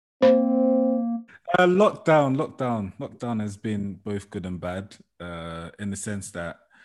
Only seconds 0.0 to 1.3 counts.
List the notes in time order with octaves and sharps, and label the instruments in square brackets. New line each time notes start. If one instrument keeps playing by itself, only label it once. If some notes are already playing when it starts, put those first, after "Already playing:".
[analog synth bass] A#3 [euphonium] C4 [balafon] C5